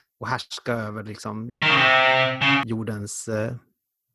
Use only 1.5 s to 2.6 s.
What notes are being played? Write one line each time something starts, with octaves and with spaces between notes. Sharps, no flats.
D#3
C#3
C3
C#3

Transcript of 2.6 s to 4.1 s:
jordens, eh,